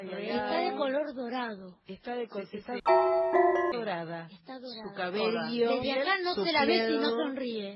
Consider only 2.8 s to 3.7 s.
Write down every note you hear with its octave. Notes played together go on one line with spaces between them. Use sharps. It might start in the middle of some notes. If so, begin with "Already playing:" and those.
F#4 E5 G#5 A#5 C#6 E6
D#4 F4 F#4 D#5 F5
D5 C6